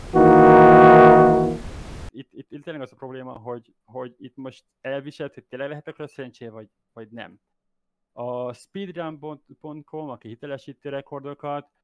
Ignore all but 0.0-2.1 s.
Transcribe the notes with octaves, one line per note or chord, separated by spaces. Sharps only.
D#3 E3 A#3 D#4 E4 F#4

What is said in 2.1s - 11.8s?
itt, itt, itt tényleg az a probléma, hogy, hogy itt most elviselt, hogy tényleg lehetek rá szerencsé, vagy, vagy nem. A speedrun.com, aki hitelesíti rekordokat,